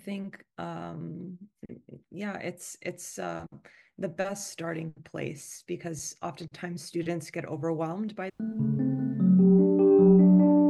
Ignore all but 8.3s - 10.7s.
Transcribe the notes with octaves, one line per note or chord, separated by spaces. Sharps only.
A3
C#3
C4
A3
F#3
G4
D4
G4
F#3
D4
D4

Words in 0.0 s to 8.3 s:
think, um, yeah, it's it's uh, the best starting place because oftentimes students get overwhelmed by